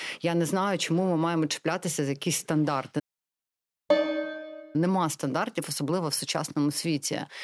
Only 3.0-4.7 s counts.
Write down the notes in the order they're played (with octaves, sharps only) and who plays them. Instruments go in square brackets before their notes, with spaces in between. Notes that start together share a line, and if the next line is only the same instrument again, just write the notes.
[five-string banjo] D#4 D5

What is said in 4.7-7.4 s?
Нема стандартів, особливо в сучасному світі.